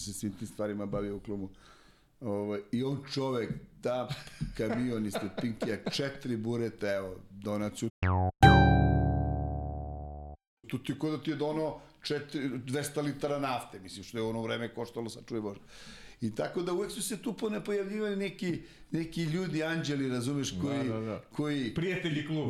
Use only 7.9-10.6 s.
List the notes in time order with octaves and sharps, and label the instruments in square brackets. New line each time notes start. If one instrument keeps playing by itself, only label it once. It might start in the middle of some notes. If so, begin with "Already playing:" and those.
[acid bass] F#2
[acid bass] D2 [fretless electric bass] A2 C#3 F#3 [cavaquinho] G5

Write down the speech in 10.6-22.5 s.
tu ti kod da ti je dono četiri, 200 litara nafte, mislim, što je ono vreme koštalo, sad čuje Bože. I tako da uvek su se tu ne pojavljivali neki, neki ljudi, anđeli, razumeš, koji... Da, da, da. koji Prijatelji kluba.